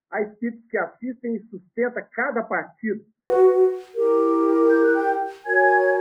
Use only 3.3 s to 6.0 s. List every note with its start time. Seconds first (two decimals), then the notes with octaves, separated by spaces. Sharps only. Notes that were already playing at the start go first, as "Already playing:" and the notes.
Already playing: F#4 B4
3.95 E4 G4 A#4
4.71 G6
4.83 F#6
4.96 G5 G6
5.45 F#4 A#4 C#5 G#5 G#6